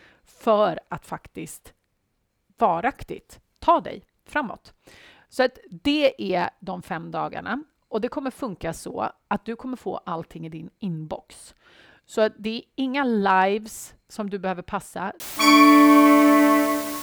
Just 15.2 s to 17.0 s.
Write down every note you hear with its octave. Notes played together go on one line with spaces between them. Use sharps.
A3 D4 C#6 D7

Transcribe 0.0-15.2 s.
för att faktiskt varaktigt ta dig framåt. Så att det är de fem dagarna och det kommer funka så att du kommer få allting i din inbox. Så att det är inga lives som du behöver passa.